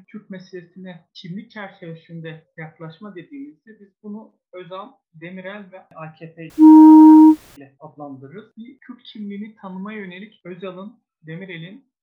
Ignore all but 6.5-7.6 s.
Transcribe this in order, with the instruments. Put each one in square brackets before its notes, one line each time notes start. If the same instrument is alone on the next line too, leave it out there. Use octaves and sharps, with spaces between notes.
[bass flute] D#4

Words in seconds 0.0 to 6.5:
Türk meselesine kimlik çerçevesinde yaklaşma dediğimizde biz bunu Özal, Demirel ve AKP